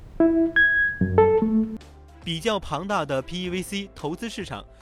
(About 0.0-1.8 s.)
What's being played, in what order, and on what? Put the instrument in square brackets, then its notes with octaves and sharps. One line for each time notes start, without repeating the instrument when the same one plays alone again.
[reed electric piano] E4
G#6
F#2
A4
A3